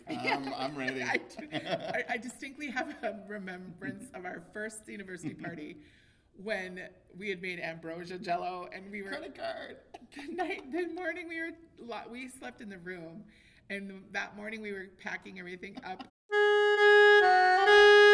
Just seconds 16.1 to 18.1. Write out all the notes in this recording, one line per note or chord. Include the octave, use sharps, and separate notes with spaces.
G#4
G#4
F#4
G4
G#4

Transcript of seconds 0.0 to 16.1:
I'm, Yeah. I'm ready." I, do- I, I distinctly have a remembrance of our first university party when we had made ambrosia jello and we were Credit card. good night. The morning we were we slept in the room, and that morning we were packing everything up.